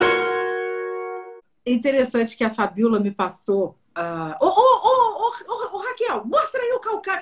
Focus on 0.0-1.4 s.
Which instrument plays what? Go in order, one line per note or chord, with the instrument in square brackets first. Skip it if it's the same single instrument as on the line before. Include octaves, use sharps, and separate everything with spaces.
[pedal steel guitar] F#4 A#4 C#5 C6 C#6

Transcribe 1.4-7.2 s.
É interessante que a Fabiola me passou. Ô, ô, ô, Raquel, mostra aí o calcário.